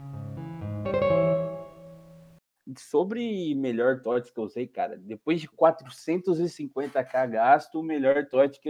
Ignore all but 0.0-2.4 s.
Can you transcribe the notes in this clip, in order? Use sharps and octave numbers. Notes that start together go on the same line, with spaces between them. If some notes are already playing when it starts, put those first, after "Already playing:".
Already playing: C#3
G#2
E3
G#2
G3 C#5
C5
C#5
E3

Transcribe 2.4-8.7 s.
Sobre melhor TOTS que eu usei, cara, depois de 450k gasto, o melhor TOTS que